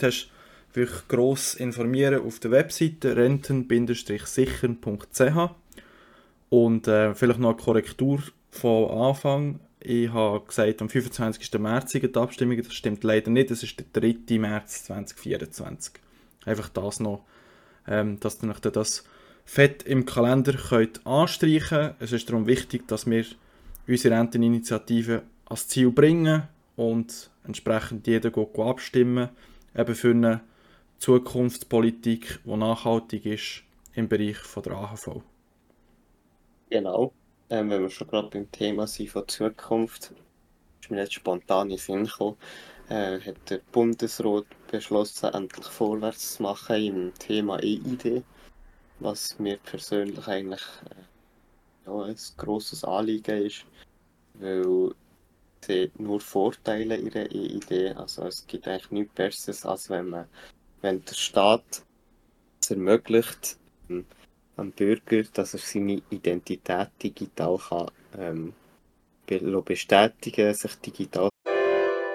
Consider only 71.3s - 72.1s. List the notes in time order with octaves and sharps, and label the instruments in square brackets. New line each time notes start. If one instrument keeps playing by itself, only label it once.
[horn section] E4 F4 G4 B4 C5 D5